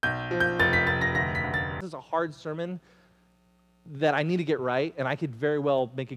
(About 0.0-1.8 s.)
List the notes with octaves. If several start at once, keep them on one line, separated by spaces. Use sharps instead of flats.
B1 G6
F3
G6
F1 A6
B6
F1 A6
A#6
D2 A#6
B6
D2
A6